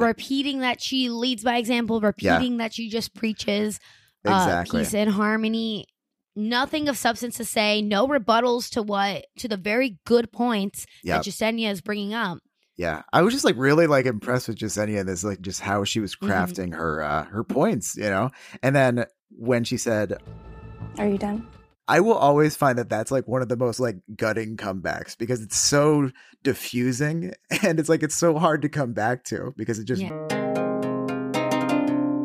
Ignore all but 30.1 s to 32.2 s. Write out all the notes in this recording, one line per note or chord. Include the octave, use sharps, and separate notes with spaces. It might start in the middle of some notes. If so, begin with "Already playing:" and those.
Already playing: D#3
C3 G#3 C4
F3
C3
F3
C3 C4 D#4
C4 D#4
F3
D4 F4
C3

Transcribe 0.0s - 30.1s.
repeating that she leads by example, repeating that she just preaches uh, peace and harmony. nothing of substance to say, no rebuttals to what to the very good points Yep. that Jessenia is bringing up. Yeah, I was just like really like impressed with Jessenia. This like just how she was Mhm. crafting her uh her points, you know. And then when she said, Are you done? I will always find that that's like one of the most like gutting comebacks because it's so diffusing and it's like it's so hard to come back to because it just Yeah.